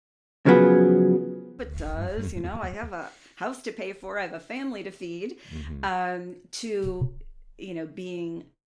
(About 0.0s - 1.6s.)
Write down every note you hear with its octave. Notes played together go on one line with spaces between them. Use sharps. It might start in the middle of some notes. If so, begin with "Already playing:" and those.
C#3 F3 F#3 B3 G#4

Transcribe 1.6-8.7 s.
it does, you know, I have a house to pay for, I have a family to feed, mm-hmm. um, to, you know, being